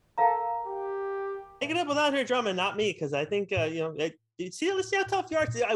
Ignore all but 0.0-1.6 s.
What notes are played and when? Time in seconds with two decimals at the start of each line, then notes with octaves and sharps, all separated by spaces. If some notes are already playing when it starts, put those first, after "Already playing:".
0.18 A4 A#4 F5 A#5
0.66 G4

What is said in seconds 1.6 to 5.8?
Take it up with Andre Drummond, not me, because I think uh, you know it, see, let's see how tough you are.